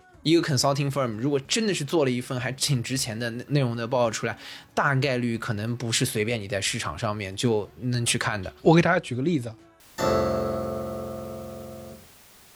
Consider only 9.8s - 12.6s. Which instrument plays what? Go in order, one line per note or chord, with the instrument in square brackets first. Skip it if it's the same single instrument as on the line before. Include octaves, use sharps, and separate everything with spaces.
[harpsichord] C2 F2 A2 D4 A5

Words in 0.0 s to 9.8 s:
一个 consulting firm 如果真的是做了一份还挺值钱的内内容的报告出来，大概率可能不是随便你在市场上面就能去看的。我给大家举个例子啊，